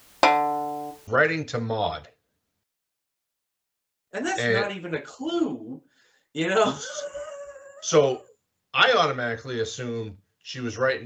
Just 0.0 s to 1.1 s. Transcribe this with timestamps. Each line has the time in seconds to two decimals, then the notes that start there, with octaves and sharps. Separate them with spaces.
0.23 D3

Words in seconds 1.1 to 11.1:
writing to Maud. and that's and- not even a clue you know So I automatically assume she was writing